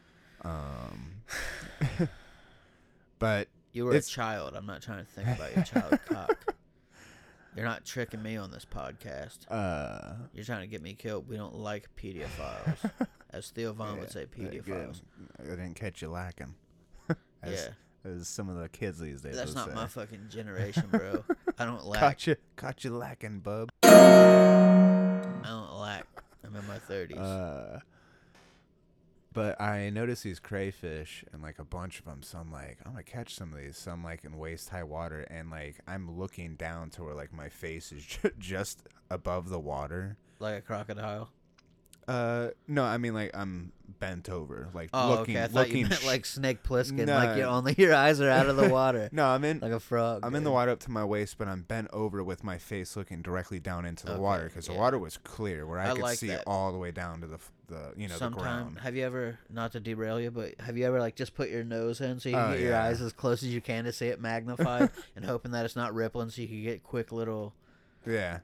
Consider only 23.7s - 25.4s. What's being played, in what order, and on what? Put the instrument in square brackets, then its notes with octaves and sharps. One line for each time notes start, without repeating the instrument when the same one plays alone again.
[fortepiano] A2 C3 A#3 [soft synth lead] F#3 [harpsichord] A#4 D#5